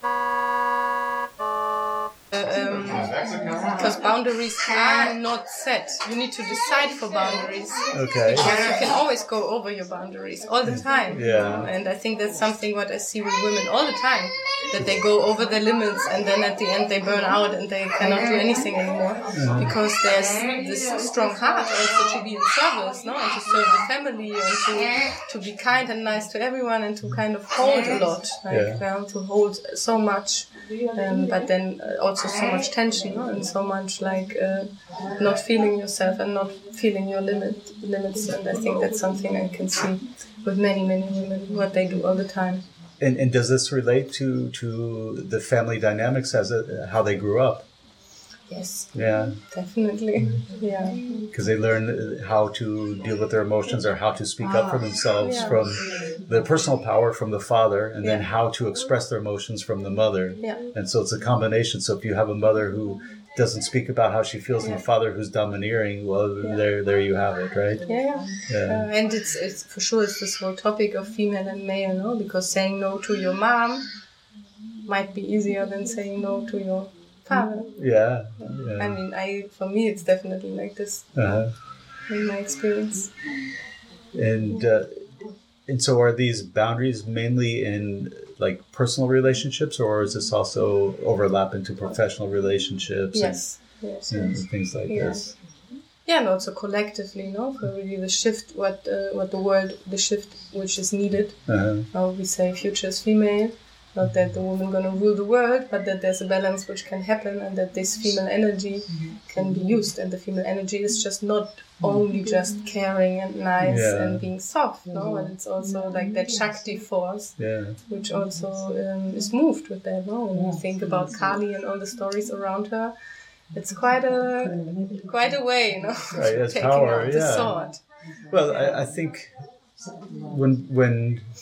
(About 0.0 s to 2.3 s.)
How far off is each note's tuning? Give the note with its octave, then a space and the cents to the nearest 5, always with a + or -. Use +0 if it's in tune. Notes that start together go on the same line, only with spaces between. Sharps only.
B3 -30 C#5 +0 B5 +0
A3 -45 D5 +0